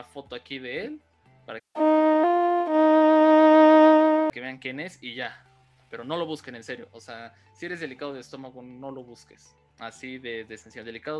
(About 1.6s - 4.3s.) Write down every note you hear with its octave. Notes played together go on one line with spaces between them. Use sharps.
D#4
F4
D#4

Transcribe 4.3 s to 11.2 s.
que vean quién es y ya. Pero no lo busquen en serio. O sea, si eres delicado de estómago, no lo busques así de, de esencial. Delicado,